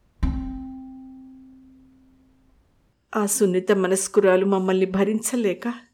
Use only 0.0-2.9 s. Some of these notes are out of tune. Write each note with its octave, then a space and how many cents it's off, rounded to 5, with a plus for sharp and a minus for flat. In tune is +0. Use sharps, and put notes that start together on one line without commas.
C4 +5 F4 -40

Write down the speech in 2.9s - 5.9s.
ఆ సున్నిత మనస్కురాలు మమ్మల్ని భరించలేక